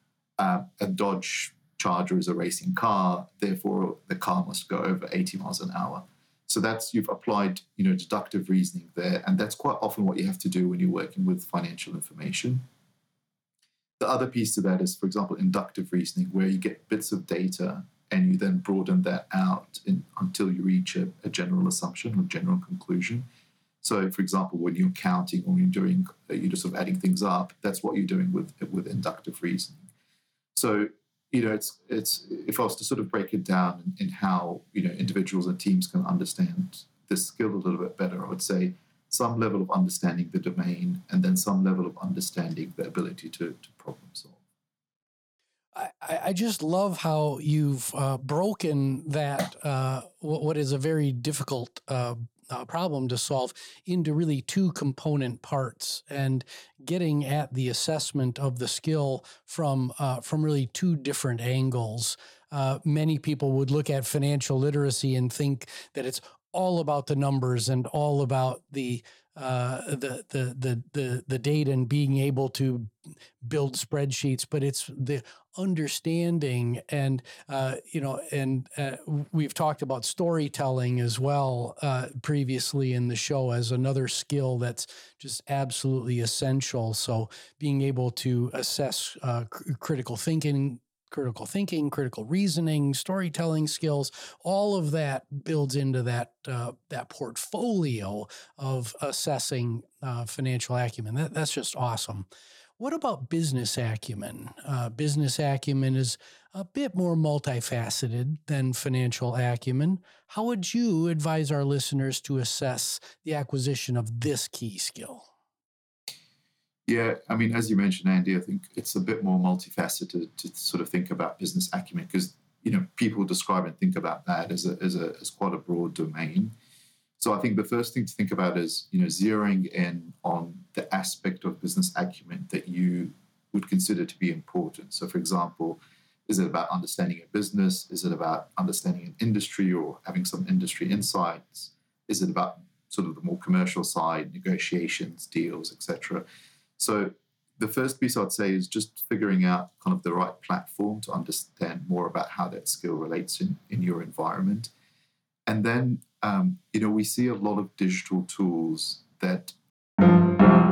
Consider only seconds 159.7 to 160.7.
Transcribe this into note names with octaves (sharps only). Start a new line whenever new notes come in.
G2 F3
C2 C3 F3